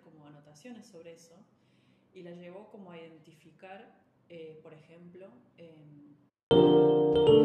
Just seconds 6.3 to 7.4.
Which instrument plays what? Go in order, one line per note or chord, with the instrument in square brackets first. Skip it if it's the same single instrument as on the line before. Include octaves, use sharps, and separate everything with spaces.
[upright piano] D3 F3 C4 G4 [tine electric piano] A#4
[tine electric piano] A#4
[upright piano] D3 A3 [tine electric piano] A4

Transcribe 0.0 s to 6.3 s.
como anotaciones sobre eso y la llevó como a identificar, eh, por ejemplo, em,